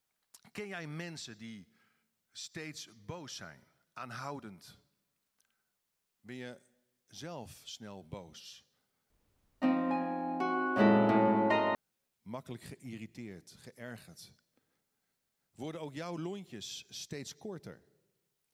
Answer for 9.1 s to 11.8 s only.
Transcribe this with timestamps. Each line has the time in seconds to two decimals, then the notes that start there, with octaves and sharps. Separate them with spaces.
9.62 F3 C4 D#4
9.91 G#5
10.40 F#4
10.76 F#2 A#2 G#3 E4 A4
11.09 A2
11.50 A#4 D#5 A#5 C6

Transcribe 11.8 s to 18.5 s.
makkelijk geïrriteerd, geërgerd? Worden ook jouw lontjes steeds korter?